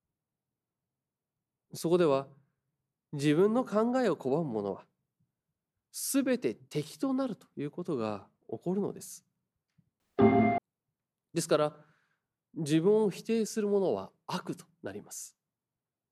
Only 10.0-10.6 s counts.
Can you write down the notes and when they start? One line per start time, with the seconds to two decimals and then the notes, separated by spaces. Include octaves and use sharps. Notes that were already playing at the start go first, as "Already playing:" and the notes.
10.19 A2 A3 C4 G4 F5
10.35 F5